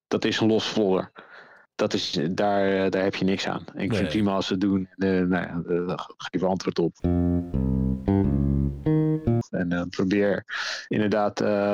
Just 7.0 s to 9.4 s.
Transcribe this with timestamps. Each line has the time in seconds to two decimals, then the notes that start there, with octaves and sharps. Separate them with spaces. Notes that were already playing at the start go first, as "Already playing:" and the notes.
7.04 F2
7.54 C2
8.08 G2
8.24 C#2
8.86 D#3
9.27 A#2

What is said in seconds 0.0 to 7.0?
Dat is een los vlodder. Dat is, daar, eh, daar heb je niks aan. Ik vind Nee. het prima als ze het doen. Eh, nou ja, eh, geef antwoord op.